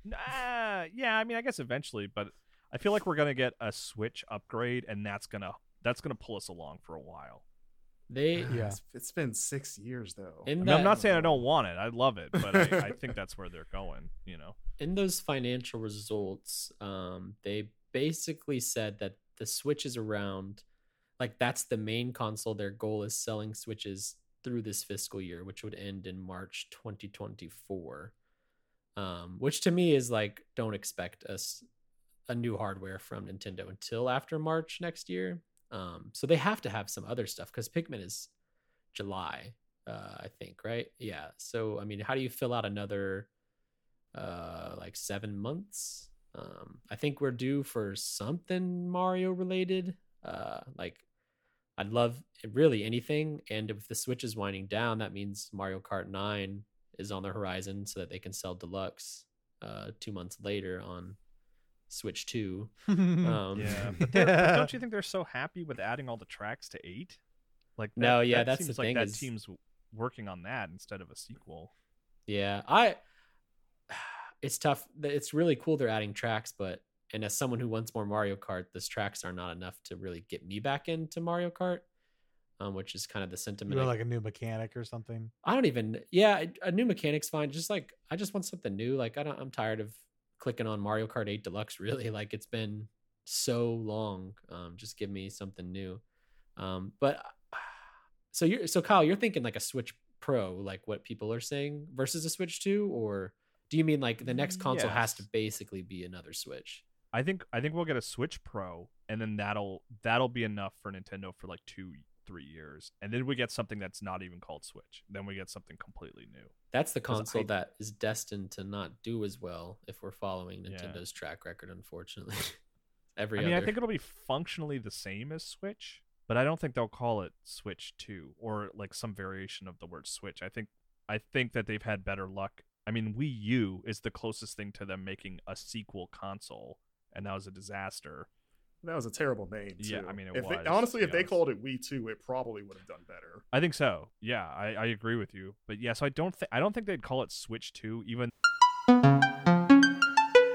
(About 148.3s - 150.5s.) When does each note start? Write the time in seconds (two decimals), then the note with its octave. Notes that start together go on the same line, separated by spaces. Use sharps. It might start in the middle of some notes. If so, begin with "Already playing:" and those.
148.44 F6
148.61 B5
148.88 B3
149.03 C#3
149.22 G5
149.46 F3
149.70 C#4
149.83 G6
150.02 F6
150.17 A5
150.35 B4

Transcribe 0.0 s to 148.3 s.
Nah, yeah, I mean I guess eventually, but I feel like we're going to get a Switch upgrade and that's going to that's going to pull us along for a while. They Yeah. It's, it's been six years though. I in mean, that I'm not saying I don't want it. I love it, but I, I think that's where they're going, you know. in those financial results, um, they basically said that the Switch is around, like that's the main console. Their goal is selling Switches through this fiscal year, which would end in March 2024. Um, which to me is like, don't expect us a new hardware from Nintendo until after March next year. Um, so they have to have some other stuff because Pikmin is July, uh, I think, right? Yeah. So I mean, how do you fill out another? uh like seven months um i think we're due for something mario related uh like i'd love really anything and if the switch is winding down that means mario kart 9 is on the horizon so that they can sell deluxe uh two months later on switch 2 um Yeah, but, they're- but don't you think they're so happy with adding all the tracks to eight? Like that, No, yeah, that that's the seems like thing that is- team's working on that instead of a sequel. Yeah, I. It's tough. It's really cool they're adding tracks, but and as someone who wants more Mario Kart, those tracks are not enough to really get me back into Mario Kart, um, which is kind of the You sentiment. know, I- like a new mechanic or something. I don't even. Yeah, a new mechanic's fine. Just like I just want something new. Like I don't. I'm tired of clicking on Mario Kart 8 Deluxe. Really, like it's been so long. Um, just give me something new. Um, but so you're so Kyle, you're thinking like a Switch Pro, like what people are saying, versus a Switch 2, or do you mean like the next console has to basically be another Switch? I think I think we'll get a Switch Pro, and then that'll that'll be enough for Nintendo for like two three years, and then we get something that's not even called Switch. Then we get something completely new. That's the console I- that is destined to not do as well if we're following Yeah. Nintendo's track record, unfortunately. Every I mean, other. I think it'll be functionally the same as Switch, but I don't think they'll call it Switch Two or like some variation of the word Switch. I think I think that they've had better luck. I mean, Wii U is the closest thing to them making a sequel console, and that was a disaster. that was a terrible name. Yeah, too. I mean, it if they- was, honestly, if they called it Wii Two, it probably would have done better. I think so. Yeah, I, I agree with you. But yeah, so I don't think I don't think they'd call it Switch Two, even